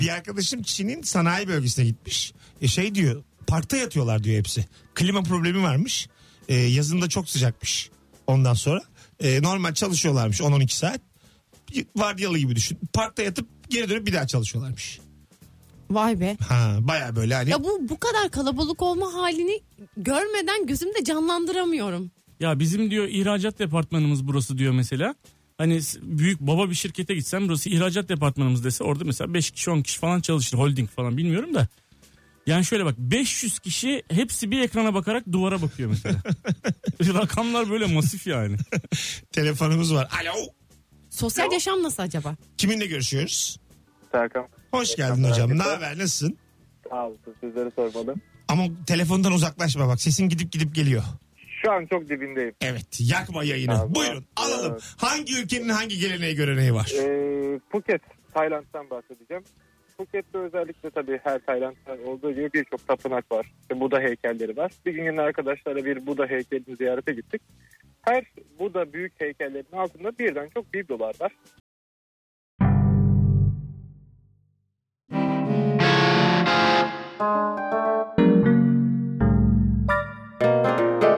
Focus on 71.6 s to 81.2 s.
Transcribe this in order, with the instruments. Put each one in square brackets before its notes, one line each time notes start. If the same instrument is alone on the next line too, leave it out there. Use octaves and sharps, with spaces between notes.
[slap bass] G1 C3 G3
[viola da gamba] D#3 G3 E4 [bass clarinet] C4
[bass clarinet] C#3 [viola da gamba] F#3 G#3 A3
[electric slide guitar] F3 C#5 [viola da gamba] E4 A4
[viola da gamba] D3 A3
[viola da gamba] A3 E4 [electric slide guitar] F4 G#4 C5
[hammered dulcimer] G#3
D4
G5
A3
E5
[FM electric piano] F3 F#3 G#3 B3 D4 A#4
C#3 F#3 A#3
C2 A2 D3 G3 A3
D5 B5 D6 F6 A6 A#6
[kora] B2 A#3
C4 D4 G#4 A#4
A#2
D3 G#3 A3 G4